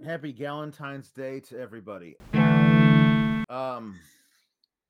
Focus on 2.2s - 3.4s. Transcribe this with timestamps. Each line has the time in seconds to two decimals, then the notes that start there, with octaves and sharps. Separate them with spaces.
2.34 D3 E3 A3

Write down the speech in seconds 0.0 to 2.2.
Happy Galentine's Day to everybody.